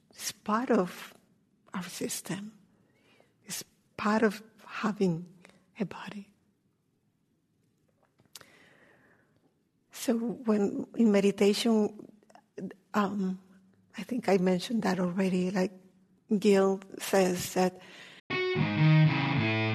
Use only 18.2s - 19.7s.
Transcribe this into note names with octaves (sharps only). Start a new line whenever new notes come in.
F#4
D#2 G#2
D#3
C#3 E3
A2 E4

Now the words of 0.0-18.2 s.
it's part of our system. Part of having a body. So when in meditation, um, I think I mentioned that already. Like Gil says that